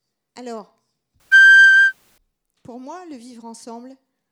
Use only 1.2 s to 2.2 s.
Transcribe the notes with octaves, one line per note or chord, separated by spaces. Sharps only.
G6